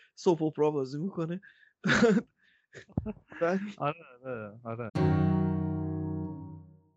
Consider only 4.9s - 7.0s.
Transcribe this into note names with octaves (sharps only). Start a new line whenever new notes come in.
F#2 D#3 F#3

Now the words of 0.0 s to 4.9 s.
سوپ اپرا بازی می‌کنه. آره آره آره.